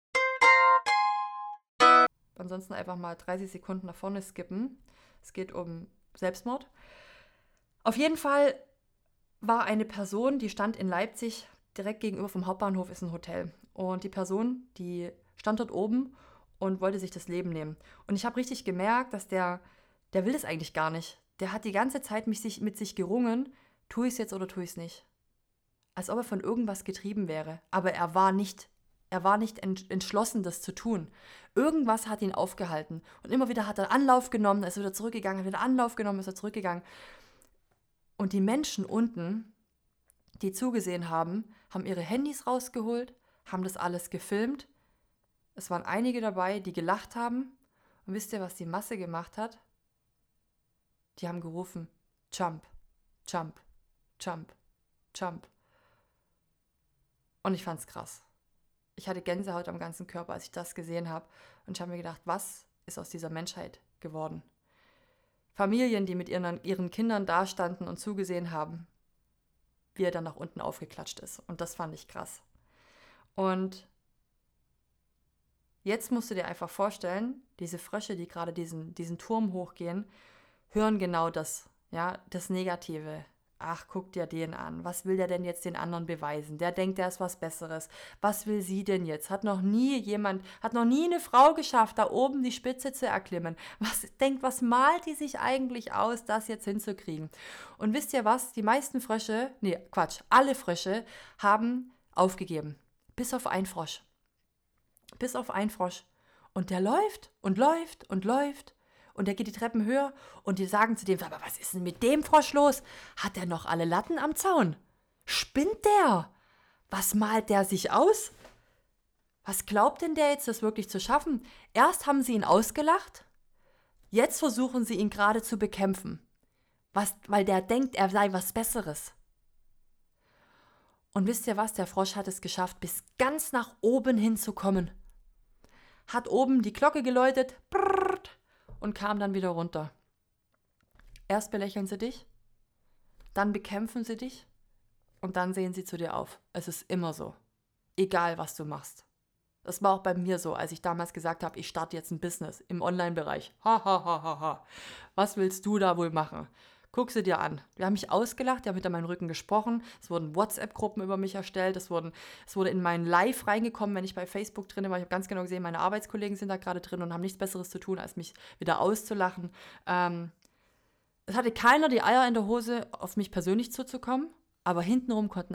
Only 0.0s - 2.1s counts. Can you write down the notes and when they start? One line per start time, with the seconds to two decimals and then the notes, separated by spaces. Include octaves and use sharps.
0.15 C5
0.41 C5 F5 A#5 C6
0.86 G#5 C6
1.80 B3 E4 D#5 E5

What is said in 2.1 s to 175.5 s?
ansonsten einfach mal 30 Sekunden nach vorne skippen. Es geht um Selbstmord. Auf jeden Fall war eine Person, die stand in Leipzig, direkt gegenüber vom Hauptbahnhof ist ein Hotel. Und die Person, die stand dort oben und wollte sich das Leben nehmen. Und ich habe richtig gemerkt, dass der, der will es eigentlich gar nicht. Der hat die ganze Zeit mit sich, mit sich gerungen, tue ich es jetzt oder tue ich es nicht. Als ob er von irgendwas getrieben wäre. Aber er war nicht Er war nicht entschlossen, das zu tun. Irgendwas hat ihn aufgehalten. Und immer wieder hat er Anlauf genommen, ist wieder zurückgegangen, hat wieder Anlauf genommen, ist er zurückgegangen. Und die Menschen unten, die zugesehen haben, haben ihre Handys rausgeholt, haben das alles gefilmt. Es waren einige dabei, die gelacht haben. Und wisst ihr, was die Masse gemacht hat? Die haben gerufen, Jump, Jump, Jump, Jump. Und ich fand's krass ich hatte Gänsehaut am ganzen Körper, als ich das gesehen habe. Und ich habe mir gedacht, was ist aus dieser Menschheit geworden? Familien, die mit ihren, ihren Kindern dastanden und zugesehen haben, wie er dann nach unten aufgeklatscht ist. Und das fand ich krass. Und jetzt musst du dir einfach vorstellen, diese Frösche, die gerade diesen, diesen Turm hochgehen, hören genau das, ja, das Negative, ach, guck dir den an. Was will der denn jetzt den anderen beweisen? Der denkt, der ist was Besseres. Was will sie denn jetzt? Hat noch nie jemand, hat noch nie eine Frau geschafft, da oben die Spitze zu erklimmen. Was denkt, was malt die sich eigentlich aus, das jetzt hinzukriegen? Und wisst ihr was? Die meisten Frösche, nee, Quatsch, alle Frösche haben aufgegeben. Bis auf ein Frosch. Bis auf ein Frosch. Und der läuft und läuft und läuft und der geht die Treppen höher und die sagen zu dem, aber was ist denn mit dem Frosch los? Hat er noch alle Latten am Zaun? Spinnt der? Was malt der sich aus? Was glaubt denn der jetzt, das wirklich zu schaffen? Erst haben sie ihn ausgelacht, jetzt versuchen sie ihn gerade zu bekämpfen, was, weil der denkt, er sei was Besseres. Und wisst ihr was, der Frosch hat es geschafft, bis ganz nach oben hinzukommen. Hat oben die Glocke geläutet, brrrt, und kam dann wieder runter. Erst belächeln sie dich, dann bekämpfen sie dich und dann sehen sie zu dir auf. Es ist immer so. Egal, was du machst. Das war auch bei mir so, als ich damals gesagt habe, ich starte jetzt ein Business im Online-Bereich. Ha, ha, ha, ha, ha. Was willst du da wohl machen? Guck sie dir an. Die haben mich ausgelacht, die haben hinter meinem Rücken gesprochen. Es wurden WhatsApp-Gruppen über mich erstellt. Es, wurden, es wurde in meinen Live reingekommen, wenn ich bei Facebook drin war. Ich habe ganz genau gesehen, meine Arbeitskollegen sind da gerade drin und haben nichts Besseres zu tun, als mich wieder auszulachen. Ähm, es hatte keiner die Eier in der Hose, auf mich persönlich zuzukommen, aber hintenrum konnten